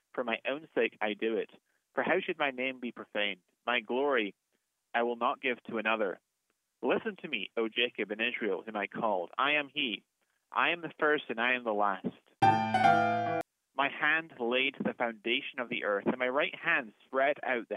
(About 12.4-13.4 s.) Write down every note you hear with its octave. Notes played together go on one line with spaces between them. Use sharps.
A2 G5 A5
F#5
E3 F5 G5
E3